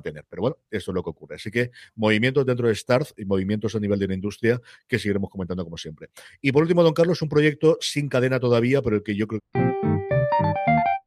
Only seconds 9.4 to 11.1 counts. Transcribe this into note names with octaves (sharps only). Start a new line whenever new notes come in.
C2 A#2 F3 C4 G4
G2 D#3 A3
D2 C3 D5
A#5
G2 D#3 G3 A5
G5
D#2 D#3 A#3 F5
A5
G5